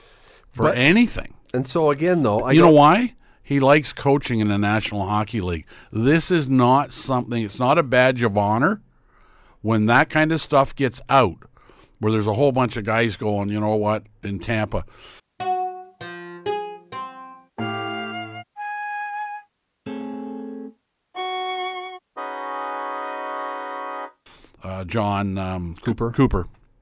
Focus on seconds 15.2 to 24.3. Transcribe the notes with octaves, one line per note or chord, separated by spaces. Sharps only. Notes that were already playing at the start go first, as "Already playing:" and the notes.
F#4
F3
G#4
C4
A2 G4 F5
G#5
A3 C4 C#4 G#4 A4
F#4 C#6
C#4 D#4 F#4 G#4 B4 D#5